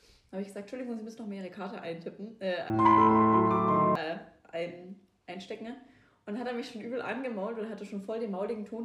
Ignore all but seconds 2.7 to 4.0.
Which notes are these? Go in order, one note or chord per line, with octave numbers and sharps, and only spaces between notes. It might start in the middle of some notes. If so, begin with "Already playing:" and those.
Already playing: A2
C6
B5
A3
C6
F#3 C6
D6
D#3 C6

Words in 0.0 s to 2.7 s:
Da habe ich gesagt, Entschuldigung, Sie müssen noch mehr Ihre Karte eintippen, äh,